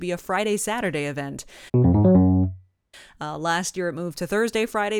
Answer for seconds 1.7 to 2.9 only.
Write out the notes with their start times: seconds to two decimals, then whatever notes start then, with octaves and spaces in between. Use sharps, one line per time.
1.74 B2
1.84 F2
1.94 G#2
2.05 F#3
2.15 F#2